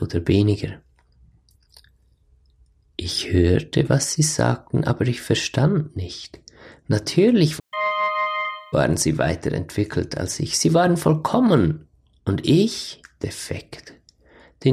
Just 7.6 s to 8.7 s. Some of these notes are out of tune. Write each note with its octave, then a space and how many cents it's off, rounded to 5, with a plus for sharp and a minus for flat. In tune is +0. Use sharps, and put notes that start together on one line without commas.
D#5 +0 C6 +0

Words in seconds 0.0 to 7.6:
oder weniger. Ich hörte, was sie sagten, aber ich verstand nicht. Natürlich